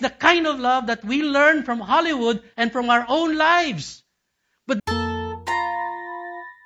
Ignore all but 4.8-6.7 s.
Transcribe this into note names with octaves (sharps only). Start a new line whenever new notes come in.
F2 A#3 A4 A5
F4 A#5 B5 A6 A#6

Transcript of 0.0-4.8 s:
the kind of love that we learn from Hollywood and from our own lives. But